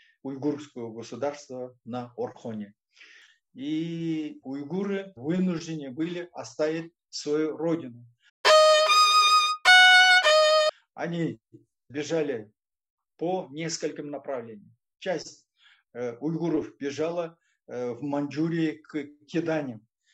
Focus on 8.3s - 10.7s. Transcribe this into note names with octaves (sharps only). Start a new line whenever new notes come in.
D#5
D#6
F#5
D#5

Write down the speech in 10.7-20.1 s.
Они бежали по нескольким направлениям. Часть уйгуров бежала в Манчжурии к Киданям,